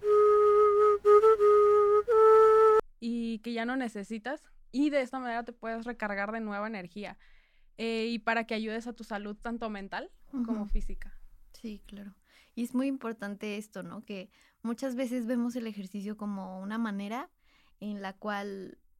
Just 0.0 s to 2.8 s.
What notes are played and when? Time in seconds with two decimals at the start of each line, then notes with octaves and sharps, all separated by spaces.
0.03 G#4
1.05 G#4
1.22 A4
1.38 G#4
2.07 B4
2.12 A4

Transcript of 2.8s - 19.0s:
y que ya no necesitas y de esta manera te puedes recargar de nueva energía eh, y para que ayudes a tu salud tanto mental como física. Sí, claro. Y es muy importante esto, ¿no? Que muchas veces vemos el ejercicio como una manera en la cual